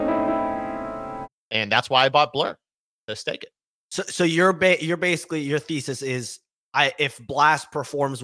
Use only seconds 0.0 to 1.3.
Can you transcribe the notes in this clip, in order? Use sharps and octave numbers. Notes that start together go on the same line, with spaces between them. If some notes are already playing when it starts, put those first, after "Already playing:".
Already playing: A3 C4 C#4 D#4
E4
E4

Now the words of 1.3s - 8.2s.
and that's why I bought Blur to stake it. So, so you're ba- you're basically your thesis is I if Blast performs